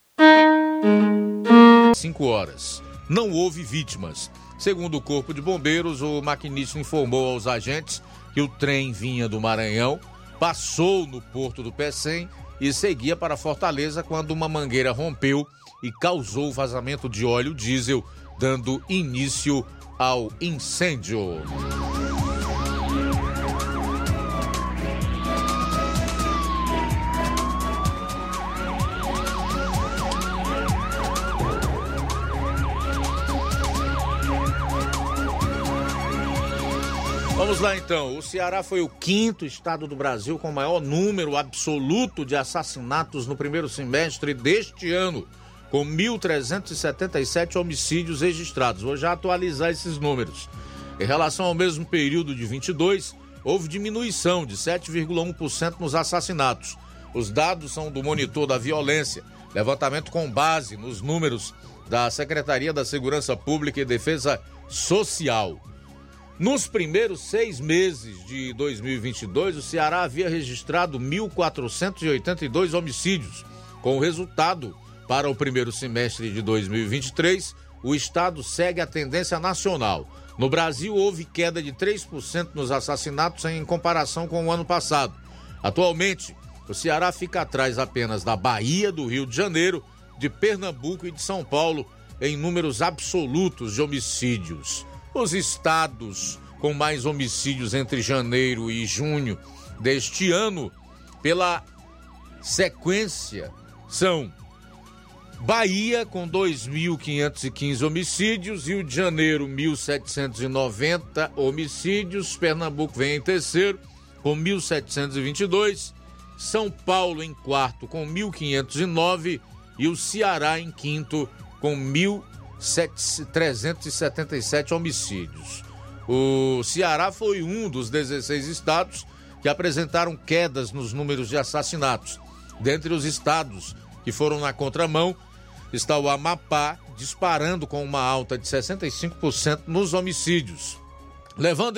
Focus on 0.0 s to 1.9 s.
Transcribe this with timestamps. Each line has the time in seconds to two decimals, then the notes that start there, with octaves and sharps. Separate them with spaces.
0.19 D#4
0.83 G#3
1.47 A#3